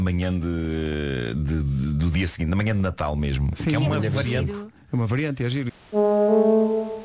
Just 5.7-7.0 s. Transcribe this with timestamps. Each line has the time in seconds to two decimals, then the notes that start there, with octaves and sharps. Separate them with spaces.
5.94 G#3
6.29 A3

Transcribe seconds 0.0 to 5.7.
manhã de, de- de- do dia seguinte, na manhã de Natal mesmo. Sim, que é uma é variante. giro. É uma variante, é giro.